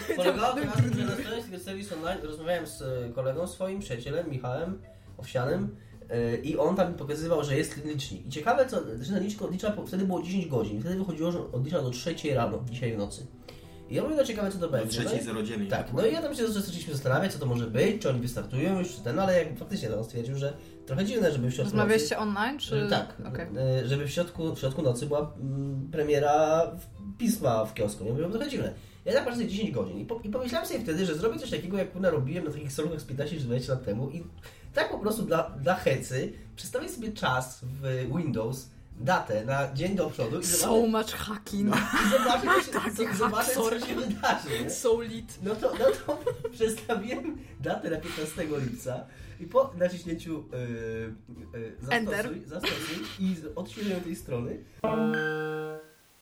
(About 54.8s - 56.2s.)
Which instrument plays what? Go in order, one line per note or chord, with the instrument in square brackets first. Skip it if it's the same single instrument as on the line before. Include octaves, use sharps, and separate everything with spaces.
[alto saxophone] D#3 [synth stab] A3
[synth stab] G6